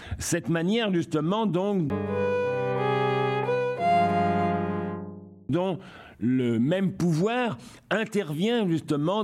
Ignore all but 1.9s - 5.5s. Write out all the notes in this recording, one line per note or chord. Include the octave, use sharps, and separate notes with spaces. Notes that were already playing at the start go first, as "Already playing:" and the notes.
Already playing: G2 D3 G#3
B4
C3 G3
G#4
B4
G2 F3 G#3 F5
F5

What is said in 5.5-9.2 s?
dont le même pouvoir intervient justement